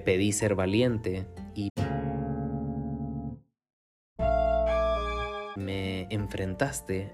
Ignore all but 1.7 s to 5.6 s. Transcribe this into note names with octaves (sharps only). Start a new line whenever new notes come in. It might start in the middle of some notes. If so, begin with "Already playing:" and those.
D2 A#2 C#3
A#1 A3 F5
G#5 D6
G#3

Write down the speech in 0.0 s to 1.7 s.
pedí ser valiente y